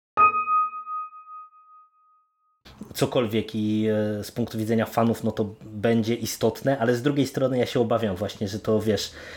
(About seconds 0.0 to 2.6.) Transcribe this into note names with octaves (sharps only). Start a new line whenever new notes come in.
D#6 D#7